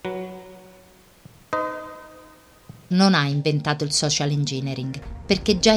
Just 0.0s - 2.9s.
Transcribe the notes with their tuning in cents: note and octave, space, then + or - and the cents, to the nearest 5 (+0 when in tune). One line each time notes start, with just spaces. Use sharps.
F#3 +0 B4 -10
D#4 +0 C5 -45 D#5 +0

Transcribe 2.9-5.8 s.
non ha inventato il social engineering perché già